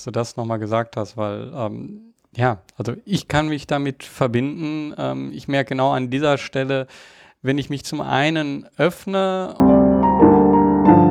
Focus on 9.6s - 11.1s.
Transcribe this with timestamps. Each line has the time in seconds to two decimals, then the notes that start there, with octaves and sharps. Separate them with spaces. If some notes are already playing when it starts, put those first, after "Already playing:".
Already playing: D2 C3 G3 C4 C5
9.69 D5
10.03 A#5
10.19 D2 D3 G3 A#3 A5
10.53 A#5
10.85 G2 D3 F3 A5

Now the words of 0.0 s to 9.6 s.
du das nochmal gesagt hast, weil ähm, ja, also ich kann mich damit verbinden. Ähm, ich merke genau an dieser Stelle, wenn ich mich zum einen öffne